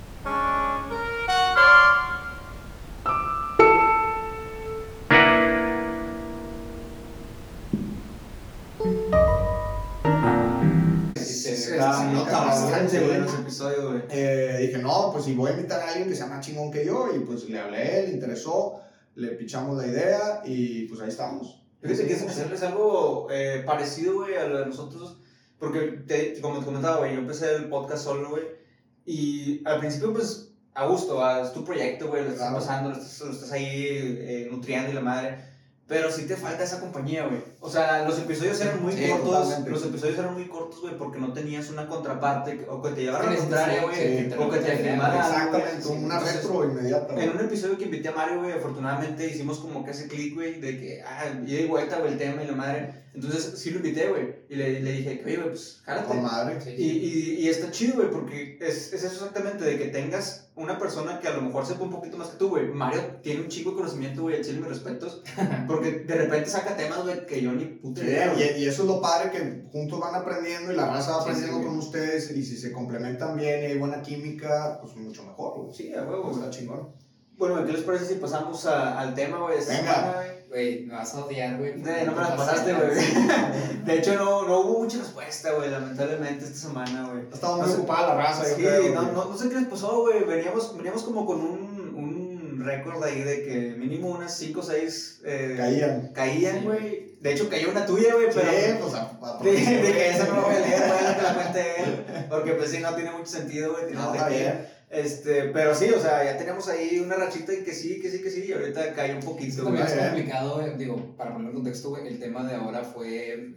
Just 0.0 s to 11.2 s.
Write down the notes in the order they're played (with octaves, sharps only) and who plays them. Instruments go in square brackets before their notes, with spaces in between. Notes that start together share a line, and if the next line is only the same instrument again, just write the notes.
[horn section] G#3 C#4 D4
A#4
F#4 F#5
[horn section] C#5 D5 C6 [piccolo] F6
[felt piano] D6 E6
A4 E6 C#7
[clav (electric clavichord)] A#3 D4 E4 A#4 B4 F#5
[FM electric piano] F#3 A4
[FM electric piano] C2 F2 D6 [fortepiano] D#5
[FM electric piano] G1 B5
[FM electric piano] D#3 [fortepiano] D4 A#4
[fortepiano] F2 A#2 [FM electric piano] F#5 G5 A#5
[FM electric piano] D#3 E3 G3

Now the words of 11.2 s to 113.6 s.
se nota cabrón, bastante, sí. güey. Eh, dije, no, pues si voy a invitar a alguien que sea más chingón que yo, y pues le hablé, le interesó, le pichamos la idea y pues ahí estamos. Fíjate que es, algo eh, parecido, güey, a lo de nosotros. Porque, te- como te comentaba, güey, yo empecé el podcast solo, güey. Y al principio, pues, a gusto, ah, es tu proyecto, güey, lo estás Claro. pasando, lo estás, lo estás ahí eh, nutriendo y la madre. Pero sí te falta esa compañía, güey. O sea, los episodios eran muy Sí, cortos. totalmente. Los episodios eran muy cortos, güey, porque no tenías una contraparte o que te llevara a contraria, necesitas güey. o que te algo, Exactamente, una Entonces, retro inmediata. en un episodio que invité a Mario, güey, afortunadamente hicimos como que ese click, güey, de que, ah, ida y vuelta, güey, el tema y la madre. Entonces sí lo invité, güey, y le, le dije, oye, güey, pues, jálate. Con madre. Y, y, y está chido, güey, porque es, es eso exactamente, de que tengas una persona que a lo mejor sepa un poquito más que tú, güey. Mario tiene un chico de conocimiento, güey, al chile mis respetos, porque de repente saca temas, güey, que yo ni puta idea, y, y eso es lo padre que juntos van aprendiendo y la raza va aprendiendo sí, con ustedes y si se complementan bien y hay buena química, pues mucho mejor, güey. Sí, a huevo, güey. Está chingón. Bueno, ¿qué les parece si pasamos a- al tema, güey, Venga. semana, güey? Me vas a odiar, güey. Eh, no me las pasaste, güey. De hecho, no, no hubo mucha respuesta, güey, lamentablemente, esta semana, güey. Estaba muy No ocupada la raza, yo Sí, creo, no, güey. no, no sé qué les pasó, güey. Veníamos, veníamos como con un, un récord ahí de que mínimo unas 5 o 6 Caían. caían, güey. De hecho, cayó una tuya, güey, pero. Sí, pues a, a- De, de que esa no la voy a leer, güey, la cuente él. Porque pues sí, no tiene mucho sentido, güey. No, que- está bien. Este, pero sí, o sea, ya teníamos ahí una rachita y que sí, que sí, que sí, y ahorita cayó un poquito. También es complicado, eh, digo, para poner en contexto, güey, el tema de ahora fue